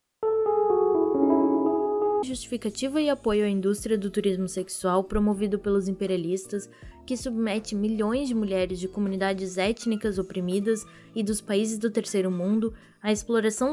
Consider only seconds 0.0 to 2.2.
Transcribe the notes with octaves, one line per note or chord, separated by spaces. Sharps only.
A4
G#4
F#4
E4
C#4
D#4
E4
G#4
G#4